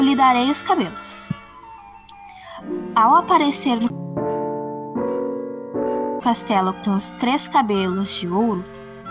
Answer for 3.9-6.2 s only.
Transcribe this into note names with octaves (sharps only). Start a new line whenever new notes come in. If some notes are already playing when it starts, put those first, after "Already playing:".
Already playing: C#3 F3 C#4
A3 D4 F4 A4 D5
A#3 C#4 F#4 B4
B3 D4 F#4 A4 C#5